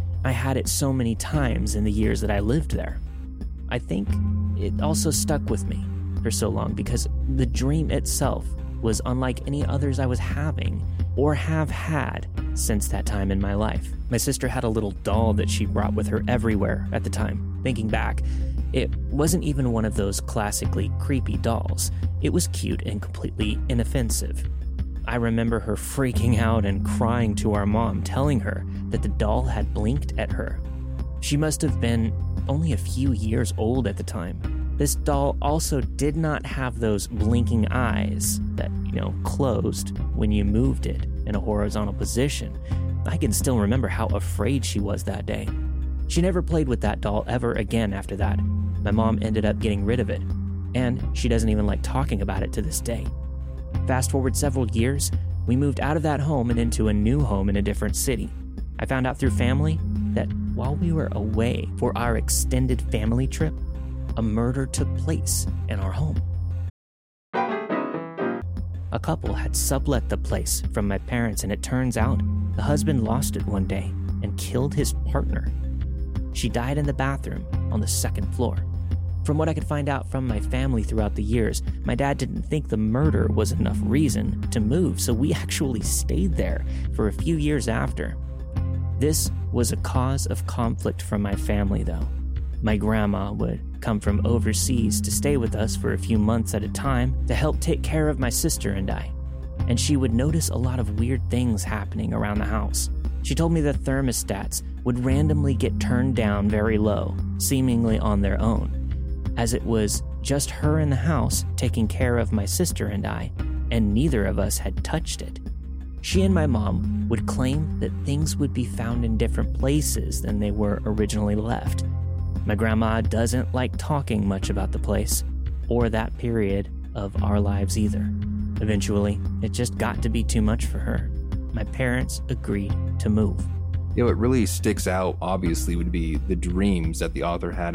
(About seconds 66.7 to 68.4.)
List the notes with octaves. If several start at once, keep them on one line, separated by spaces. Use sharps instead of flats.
A#1 F#4 B4 F5 G5
G3 A3 G4 G#4
F#3 G#3 B3 C#4 D#4 E4
E3
A#2 F3 G3 D#4 G4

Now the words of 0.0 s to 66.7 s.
I had it so many times in the years that I lived there. I think it also stuck with me for so long because the dream itself was unlike any others I was having or have had since that time in my life. My sister had a little doll that she brought with her everywhere at the time. Thinking back, it wasn't even one of those classically creepy dolls. It was cute and completely inoffensive. I remember her freaking out and crying to our mom, telling her that the doll had blinked at her. She must have been only a few years old at the time. This doll also did not have those blinking eyes that, you know, closed when you moved it in a horizontal position. I can still remember how afraid she was that day. She never played with that doll ever again after that. My mom ended up getting rid of it, and she doesn't even like talking about it to this day. Fast forward several years, we moved out of that home and into a new home in a different city. I found out through family that while we were away for our extended family trip, a murder took place in our home.